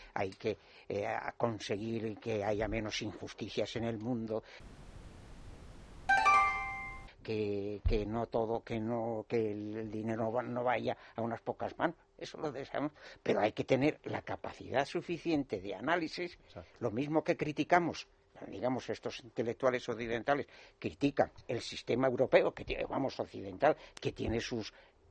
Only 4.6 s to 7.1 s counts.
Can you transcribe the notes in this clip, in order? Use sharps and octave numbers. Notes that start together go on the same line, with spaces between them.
G5
A5
D6
C6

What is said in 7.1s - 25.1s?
que, que no todo que no que el dinero no vaya a unas pocas manos eso lo deseamos pero hay que tener la capacidad suficiente de análisis. Lo mismo que criticamos digamos estos intelectuales occidentales critican el sistema europeo que tiene vamos occidental que tiene sus